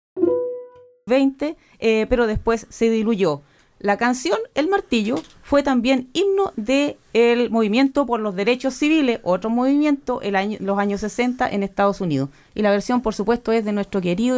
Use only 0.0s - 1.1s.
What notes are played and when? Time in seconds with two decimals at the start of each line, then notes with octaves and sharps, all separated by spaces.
0.16 F#4
0.22 F4
0.27 B4